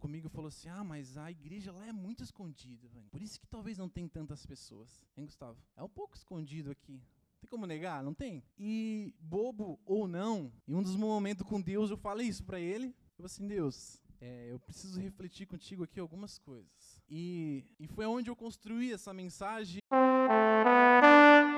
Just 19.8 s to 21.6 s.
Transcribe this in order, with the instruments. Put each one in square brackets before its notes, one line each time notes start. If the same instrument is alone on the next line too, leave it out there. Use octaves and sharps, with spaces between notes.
[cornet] C4
A3
B3
D4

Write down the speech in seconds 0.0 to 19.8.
comigo e falou assim: Ah, mas a igreja lá é muito escondida, velho. por isso que talvez não tem tantas pessoas. Hein, Gustavo? É um pouco escondido aqui. Tem como negar? Não tem? E bobo ou não, em um dos momentos com Deus eu falei isso para ele. Eu falei assim: Deus, é, eu preciso refletir contigo aqui algumas coisas. E, e foi onde eu construí essa mensagem.